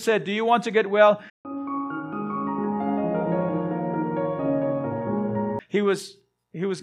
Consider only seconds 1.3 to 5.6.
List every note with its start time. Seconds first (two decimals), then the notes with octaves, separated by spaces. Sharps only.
1.45 C#4 D#6
1.67 C#4 C#6
1.90 D#3 F6
2.12 G#3 D#6
2.30 C#6
2.36 C#4
2.47 A#5
2.58 G#3
2.64 G#5
2.80 C#4 F5
2.97 D#5
3.03 F3
3.14 A#4
3.26 F3
3.32 C#5
3.48 D#3 C#5
3.71 A#3 A#4
3.94 D#3 A#4
4.16 A#3 C#5
4.39 C#3 D#5
4.61 D#4 C#5
4.84 A#2 A#4
5.01 C#5
5.07 G#3
5.18 C#5
5.29 A#2
5.35 A#5